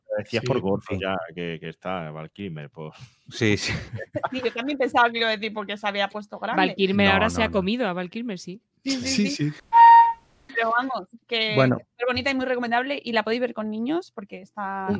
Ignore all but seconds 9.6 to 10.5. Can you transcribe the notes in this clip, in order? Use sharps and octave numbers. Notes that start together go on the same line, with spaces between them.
A#5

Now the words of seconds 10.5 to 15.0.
Pero vamos, que Bueno. es bonita y muy recomendable y la podéis ver con niños porque está...